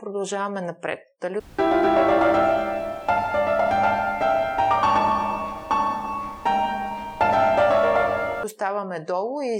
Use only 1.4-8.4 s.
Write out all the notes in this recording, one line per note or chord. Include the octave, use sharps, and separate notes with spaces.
E4 G4
F4
E4 G4
C#5 E5
D5 F5
D5 F5
E5 G5
F5 A5
D5
E5
F5
G5
F5 A5
E5 G5
G5 A#5
A#5 D6
A5 C#6
A5 C#6
A5 C#6
G5 A#5
F5 A5
E5 G5
D5 F5
C#5 E5
A#4 D5
D5 F5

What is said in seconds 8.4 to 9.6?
оставаме долу и